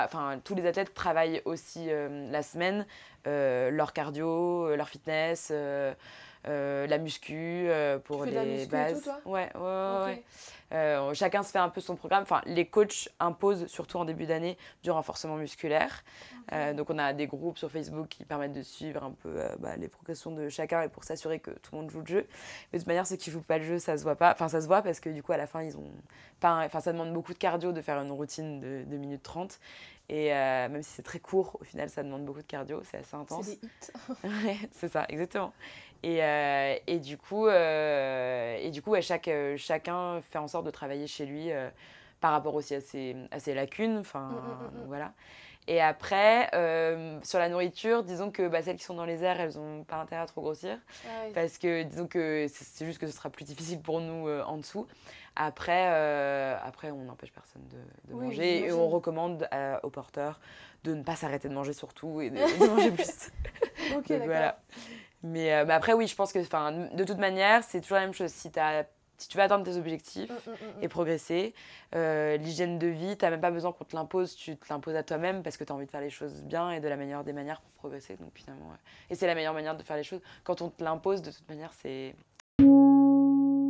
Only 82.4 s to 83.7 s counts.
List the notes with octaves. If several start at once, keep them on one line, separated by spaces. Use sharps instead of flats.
C#4